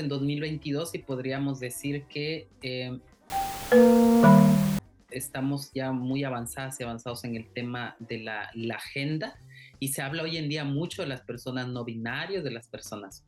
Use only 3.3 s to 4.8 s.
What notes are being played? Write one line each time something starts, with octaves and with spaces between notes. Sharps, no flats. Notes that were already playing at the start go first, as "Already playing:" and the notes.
G5
A#3 B4
D#3 G3 B5